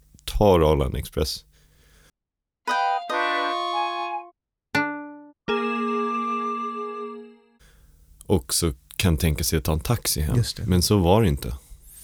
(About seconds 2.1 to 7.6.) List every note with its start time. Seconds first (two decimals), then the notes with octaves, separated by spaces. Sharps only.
2.67 B4 D#5 F5 G5
3.09 D4 F4 B4 D#5 C#6 G6
3.73 G#5
4.75 D4
5.48 A#3 G#4 D6 E7